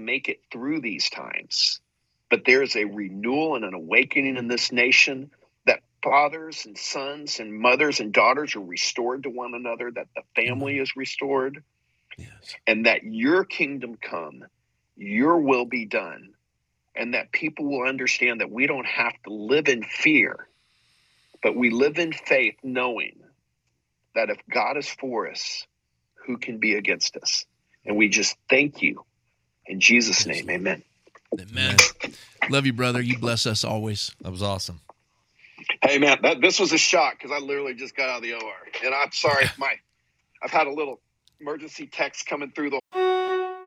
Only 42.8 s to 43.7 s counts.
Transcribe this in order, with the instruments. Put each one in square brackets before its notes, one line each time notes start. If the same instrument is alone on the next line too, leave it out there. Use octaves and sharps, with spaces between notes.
[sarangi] F#4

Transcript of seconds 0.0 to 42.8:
make it through these times, but there's a renewal and an awakening in this nation that fathers and sons and mothers and daughters are restored to one another, that the family mm-hmm. is restored, yes. and that your kingdom come, your will be done, and that people will understand that we don't have to live in fear but we live in faith knowing that if God is for us, who can be against us? And we just thank you. In Jesus' name, amen. Amen. Love you, brother. You bless us always. That was awesome. Hey, man, that, this was a shock because I literally just got out of the OR. And I'm sorry, my I've had a little emergency text coming through the